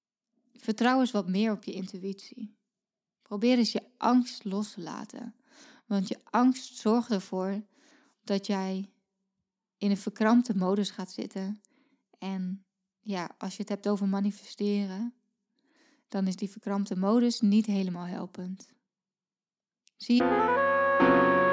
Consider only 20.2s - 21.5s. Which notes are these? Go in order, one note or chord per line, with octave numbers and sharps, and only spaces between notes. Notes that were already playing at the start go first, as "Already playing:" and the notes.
Already playing: F2 F3 B3 F4
G#4
A4
B4
C#5
F2 C#3 F#3 B3 F4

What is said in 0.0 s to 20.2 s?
vertrouw eens wat meer op je intuïtie. Probeer eens je angst los te laten. Want je angst zorgt ervoor dat jij in een verkrampte modus gaat zitten en ja, als je het hebt over manifesteren, dan is die verkrampte modus niet helemaal helpend. Zie